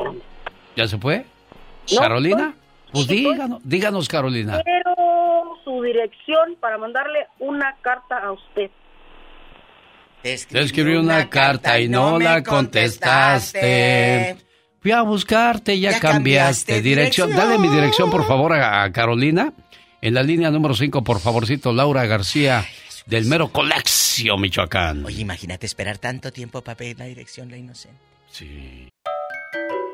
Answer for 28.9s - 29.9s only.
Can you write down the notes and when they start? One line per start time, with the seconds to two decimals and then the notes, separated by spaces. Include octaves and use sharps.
29.06 D5 E5 F#5 D#6 E6
29.30 G6 C#7
29.53 E4 D5 G6 B6
29.69 F#4 G4 B4 C#5 B5